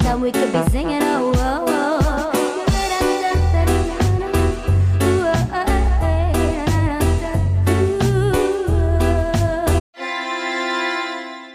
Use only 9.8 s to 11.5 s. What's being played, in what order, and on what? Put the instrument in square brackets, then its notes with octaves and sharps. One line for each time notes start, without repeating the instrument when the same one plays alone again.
[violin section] C4 E4 F4 A6 B6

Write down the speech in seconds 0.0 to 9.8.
time we could be singing oh oh oh